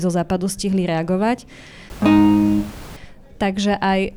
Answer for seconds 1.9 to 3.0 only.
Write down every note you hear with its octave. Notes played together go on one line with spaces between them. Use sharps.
G#2 D#4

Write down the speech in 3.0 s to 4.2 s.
Takže aj